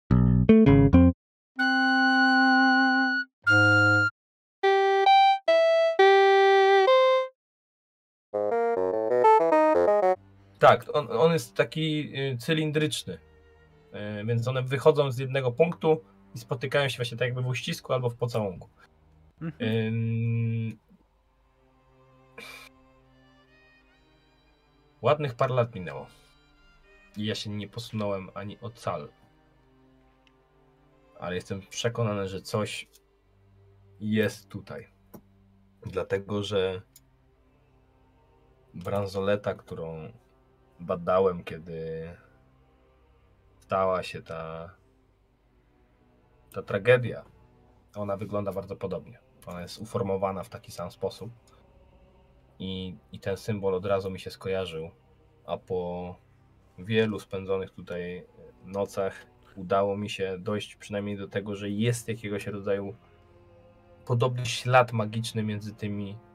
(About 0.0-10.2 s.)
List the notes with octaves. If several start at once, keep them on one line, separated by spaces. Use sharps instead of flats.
B1
A3
G#1 C#3
F2 C4
C4 F#6
G#2 F6
G4
G5
E5
G4
C5
G#2
A#3
F#2
A2
B2
A4
E3
D#4
F2
G#3
F#3